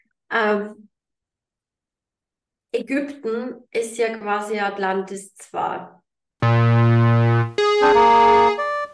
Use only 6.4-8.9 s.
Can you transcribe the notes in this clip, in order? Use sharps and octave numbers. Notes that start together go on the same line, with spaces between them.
A#2
G#4
C4 D4 C5
A#3
D5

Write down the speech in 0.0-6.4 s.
Ähm, Ägypten ist ja quasi Atlantis zwar,